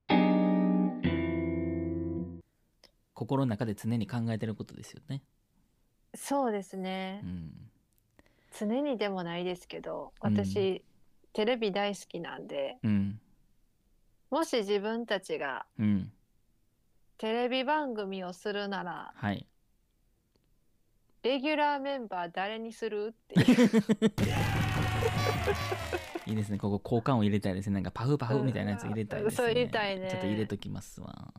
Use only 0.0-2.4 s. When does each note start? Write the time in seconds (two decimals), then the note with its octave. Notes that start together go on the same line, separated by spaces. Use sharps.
0.10 F#3 B3 D4 D#4 G4 G#4
1.04 F2 E3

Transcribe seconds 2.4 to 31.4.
心の中で常に考えてることですよね。そうですね。う。ん。常にでもないですけど、私、テレビ大好きなんで、うん。もし自分たちがうんテレビ番組をするなら、はい。レギュラーメンバー誰にするっていう。いいですね。ここ交換を入れたいですね。なんかパフパフみたいなやつ入れたいですね、うん。そう入れたいね。ちょっと入れときますわ。